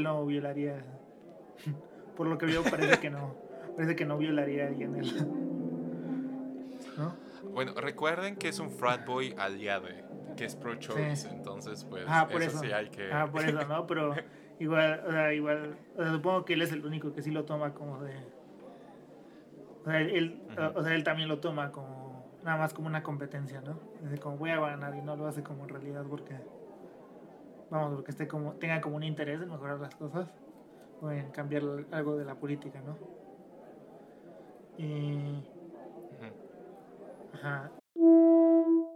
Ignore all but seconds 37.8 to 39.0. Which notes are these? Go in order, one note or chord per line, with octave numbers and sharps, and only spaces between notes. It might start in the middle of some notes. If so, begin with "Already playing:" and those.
E4